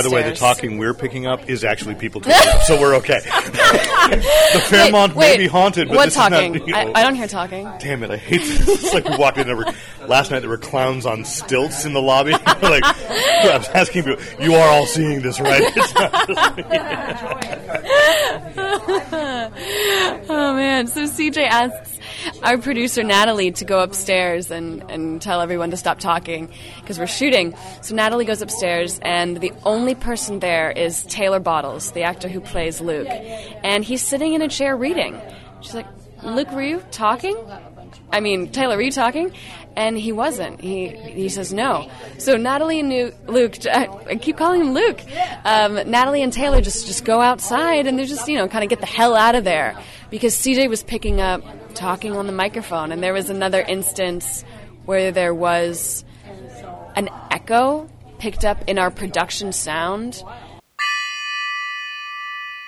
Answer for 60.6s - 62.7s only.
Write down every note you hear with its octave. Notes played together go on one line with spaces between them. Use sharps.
D6 A6 B6 C7 D#7 F#7